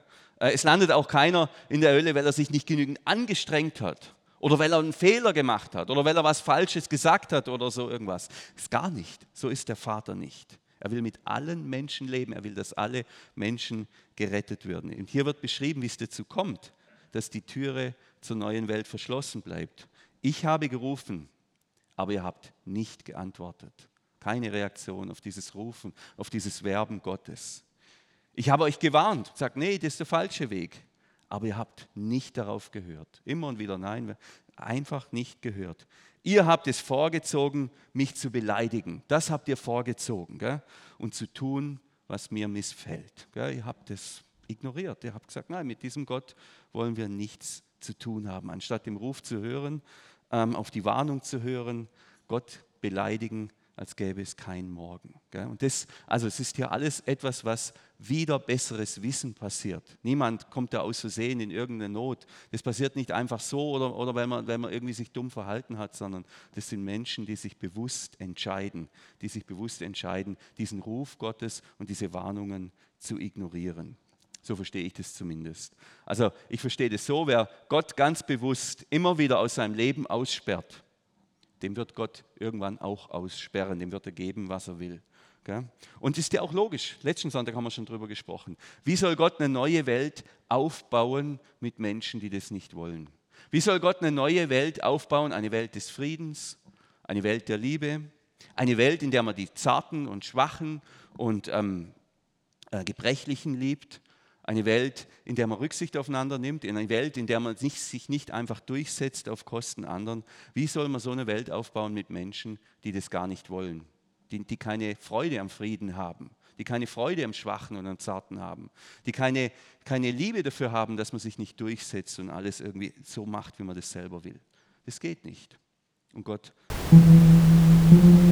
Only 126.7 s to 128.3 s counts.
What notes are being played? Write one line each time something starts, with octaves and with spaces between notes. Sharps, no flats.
E3
F3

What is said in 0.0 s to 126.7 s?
Äh, es landet auch keiner in der Hölle, weil er sich nicht genügend angestrengt hat oder weil er einen Fehler gemacht hat oder weil er was Falsches gesagt hat oder so irgendwas. Das ist gar nicht. So ist der Vater nicht. Er will mit allen Menschen leben. Er will, dass alle Menschen gerettet werden. Und hier wird beschrieben, wie es dazu kommt, dass die Türe zur neuen Welt verschlossen bleibt. Ich habe gerufen, aber ihr habt nicht geantwortet. Keine Reaktion auf dieses Rufen, auf dieses Werben Gottes. Ich habe euch gewarnt, sagt, nee, das ist der falsche Weg. Aber ihr habt nicht darauf gehört. Immer und wieder nein, einfach nicht gehört. Ihr habt es vorgezogen, mich zu beleidigen. Das habt ihr vorgezogen. Gell? Und zu tun, was mir missfällt. Gell? Ihr habt es ignoriert. Ihr habt gesagt, nein, mit diesem Gott wollen wir nichts zu tun haben. Anstatt dem Ruf zu hören, ähm, auf die Warnung zu hören, Gott beleidigen, als gäbe es keinen Morgen. Und das, also es ist hier alles etwas, was wieder besseres Wissen passiert. Niemand kommt da aus Versehen in irgendeine Not. Das passiert nicht einfach so oder, oder weil, man, weil man irgendwie sich dumm verhalten hat, sondern das sind Menschen, die sich bewusst entscheiden, die sich bewusst entscheiden, diesen Ruf Gottes und diese Warnungen zu ignorieren. So verstehe ich das zumindest. Also ich verstehe das so, wer Gott ganz bewusst immer wieder aus seinem Leben aussperrt, dem wird Gott irgendwann auch aussperren, dem wird er geben, was er will. Und ist ja auch logisch. Letzten Sonntag haben wir schon darüber gesprochen. Wie soll Gott eine neue Welt aufbauen mit Menschen, die das nicht wollen? Wie soll Gott eine neue Welt aufbauen? Eine Welt des Friedens, eine Welt der Liebe, eine Welt, in der man die Zarten und Schwachen und ähm, äh, Gebrechlichen liebt, eine Welt, in der man Rücksicht aufeinander nimmt, in eine Welt, in der man nicht, sich nicht einfach durchsetzt auf Kosten anderen. Wie soll man so eine Welt aufbauen mit Menschen, die das gar nicht wollen, die, die keine Freude am Frieden haben, die keine Freude am Schwachen und am Zarten haben, die keine, keine Liebe dafür haben, dass man sich nicht durchsetzt und alles irgendwie so macht, wie man das selber will. Das geht nicht. Und Gott